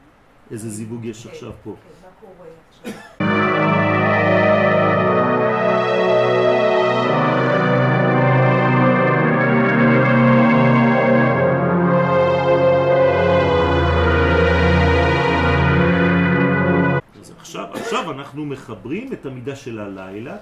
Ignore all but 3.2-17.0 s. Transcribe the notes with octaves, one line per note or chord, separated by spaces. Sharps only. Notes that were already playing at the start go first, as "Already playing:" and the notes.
Already playing: G#2 D#3 F#3 D5
E5
D#5
B2 F#3 A3
E5
E5
D#5
C3 D#3 F#3 B3 D5
C5
C3 D#3 G3 A#3 C#5
C5
C#5
F#2 C#3 F3
C5
B4
E2 C#3 F3 B4
A#4
A#4
A#4
F#2 C#3 F3 B4
B4